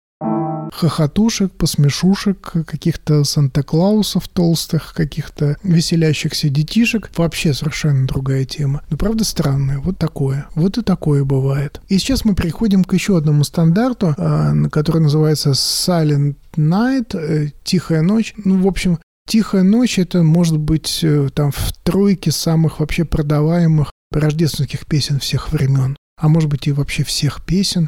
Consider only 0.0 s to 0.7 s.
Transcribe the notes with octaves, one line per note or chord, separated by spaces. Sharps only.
D#3 A3 E4